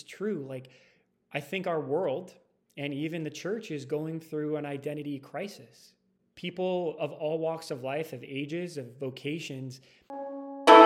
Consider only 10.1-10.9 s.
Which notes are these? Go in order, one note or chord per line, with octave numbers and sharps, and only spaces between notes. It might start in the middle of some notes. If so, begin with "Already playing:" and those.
Already playing: C#4
E3 A3 E4 A4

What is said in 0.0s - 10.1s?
true. Like, I think our world and even the church is going through an identity crisis. People of all walks of life, of ages, of vocations,